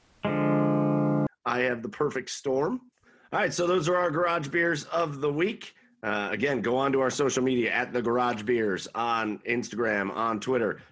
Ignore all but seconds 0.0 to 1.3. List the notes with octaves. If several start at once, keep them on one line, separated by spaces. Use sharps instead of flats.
D3 F3 G#3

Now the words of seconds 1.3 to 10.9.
I have the Perfect Storm. All right, so those are our garage beers of the week. Uh, again, go on to our social media at the Garage Beers on Instagram, on Twitter.